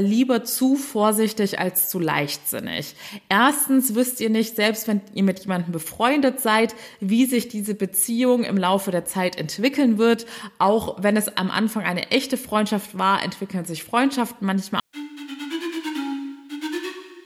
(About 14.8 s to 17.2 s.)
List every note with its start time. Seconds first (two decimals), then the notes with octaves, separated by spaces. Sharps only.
14.94 D4
15.17 D4
15.28 C#4
15.39 D4
15.50 E4
15.61 F4
15.72 E4
15.84 D#4
15.95 C#4
16.50 D4
16.61 D#4
16.72 F4
16.83 F#4